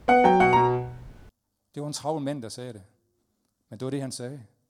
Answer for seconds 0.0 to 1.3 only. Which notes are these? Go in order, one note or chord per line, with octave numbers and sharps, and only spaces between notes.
B3 F#5
F#3 G5
B2 F#5
B2 A#5